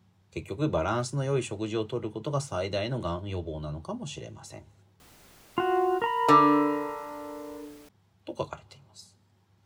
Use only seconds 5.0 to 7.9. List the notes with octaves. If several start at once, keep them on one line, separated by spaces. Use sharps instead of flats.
F4 F#4
A#4 A#5 B5
D3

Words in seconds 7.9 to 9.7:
と書かれています。